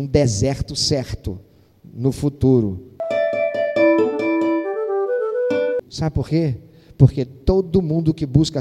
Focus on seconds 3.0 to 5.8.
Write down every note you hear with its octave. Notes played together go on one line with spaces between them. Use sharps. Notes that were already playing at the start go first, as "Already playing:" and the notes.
Already playing: E5
D5
D5
D5
E4 D5
B3 A4
D4
E4 D5
D5
G4
A4
G4
B4
A4
B4
D4